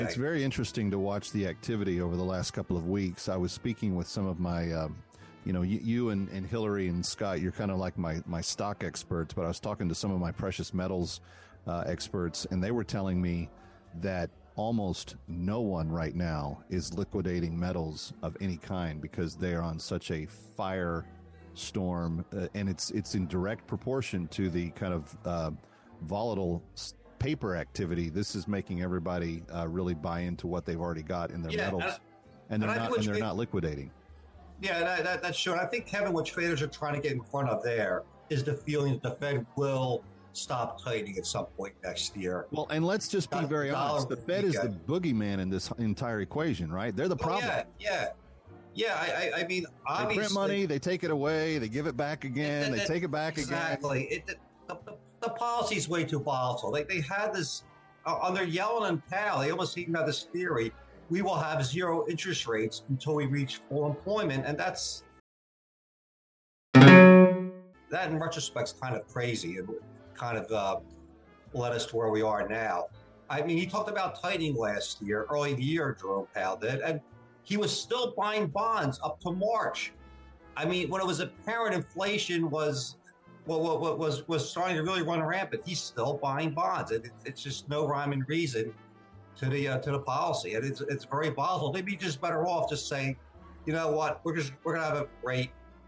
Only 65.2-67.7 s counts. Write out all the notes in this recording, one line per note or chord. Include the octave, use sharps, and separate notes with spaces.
C3
C#3
F#3